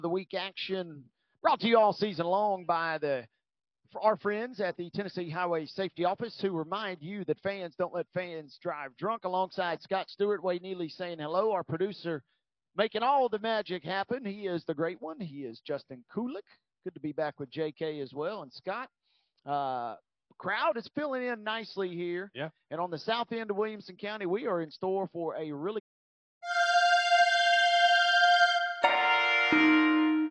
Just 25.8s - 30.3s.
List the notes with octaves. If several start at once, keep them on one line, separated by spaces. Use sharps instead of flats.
F5 G6
D3 F4 A#4 D5 F#5 A#5
D#4